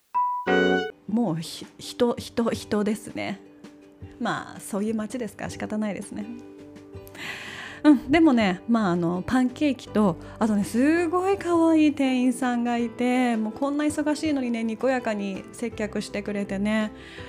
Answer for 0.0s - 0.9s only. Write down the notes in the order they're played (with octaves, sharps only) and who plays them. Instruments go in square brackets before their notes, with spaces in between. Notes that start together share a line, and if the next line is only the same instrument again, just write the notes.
[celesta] B5
[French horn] F#2 [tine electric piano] F#3 B3 [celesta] G#4 A4 [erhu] F#5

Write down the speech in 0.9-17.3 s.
もう人人人ですねまあそういう街ですから仕方ないですね。うん、でもね、まあ、あのパンケーキとあとねすごい可愛い店員さんがいてもうこんな忙しいのにねにこやかに接客してくれてね